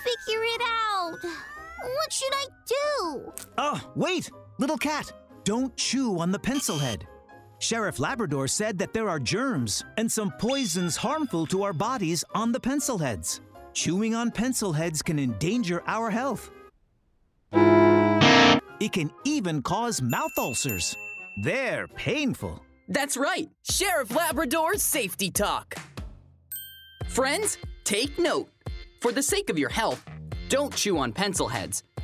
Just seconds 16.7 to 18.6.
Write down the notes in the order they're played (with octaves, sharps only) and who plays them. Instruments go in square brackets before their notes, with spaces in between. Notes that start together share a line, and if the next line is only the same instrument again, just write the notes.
[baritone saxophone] G#2 [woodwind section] E3 F4 [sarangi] E4
[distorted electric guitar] D3 A#3 [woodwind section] D#3 C4